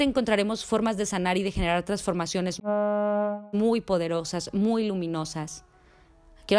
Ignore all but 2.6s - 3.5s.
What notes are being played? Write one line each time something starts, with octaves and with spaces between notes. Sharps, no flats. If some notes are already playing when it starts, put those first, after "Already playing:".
G#3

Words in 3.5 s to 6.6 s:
muy poderosas, muy luminosas. Quiero